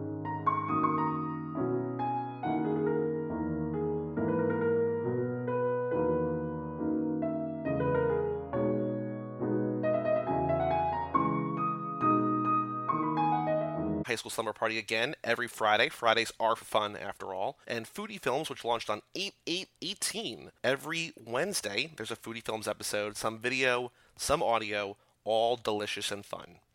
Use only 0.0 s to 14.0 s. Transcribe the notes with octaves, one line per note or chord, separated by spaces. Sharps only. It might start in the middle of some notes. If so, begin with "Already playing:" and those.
Already playing: G#2 D#3 G#3 C#4
A#5
C#6
F#2 D#3 A#3 D#6
C#6
A#5
B2 F#3 C#4 E4
G#5
F#2 D#3 A#3 E4 F#5
G#4
G#4
A#4
E2 D#3 A#3 E4
G#4
G#2 E3 A#3 E4 A#4
B4
A#4
A#4
A#4
B2 F#3 B3
B4
E2 D#3 F#3 A#3 B4
F#2 D#3 A#3 D#4
E5
E2 C#3 G#3 D#5
B4
A#4
G#4
B2 G#3 D#4 C#5
B2 G#3 B3 D#4
D#5
E5
D#5
E5
E2 C#3 F#3 G#5
E5
F#5
G#5
A#5
C#3 E3 G#3 C#6
D#6
B2 G#3 D#4 D#6
D#6
D#3 A#3 E4 C#6
B5
G#5
F#5
D#5
E5
E2 D#3 G#3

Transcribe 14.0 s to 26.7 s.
High School Slumber Party again every Friday. Fridays are fun after all. And Foodie Films, which launched on 8 8 18. Every Wednesday, there's a Foodie Films episode, some video, some audio, all delicious and fun.